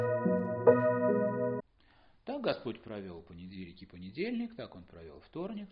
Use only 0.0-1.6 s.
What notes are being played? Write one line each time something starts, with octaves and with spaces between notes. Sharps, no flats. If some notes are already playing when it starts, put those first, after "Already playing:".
Already playing: A#2 B4 D#5
F#3
B2 B4 D#5
G#3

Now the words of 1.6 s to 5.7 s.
Так Господь провел понедельник и понедельник, так Он провел вторник,